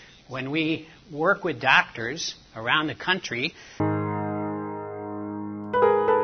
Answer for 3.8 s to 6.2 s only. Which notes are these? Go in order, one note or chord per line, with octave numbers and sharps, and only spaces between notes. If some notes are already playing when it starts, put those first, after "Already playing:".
Already playing: G#2 D#3 G#4
B4
G#4 A#4
A4 B4